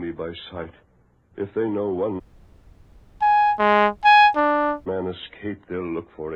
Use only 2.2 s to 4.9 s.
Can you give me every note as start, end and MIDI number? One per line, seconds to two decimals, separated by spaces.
3.22 3.53 80
3.59 3.87 56
4.04 4.29 80
4.36 4.75 62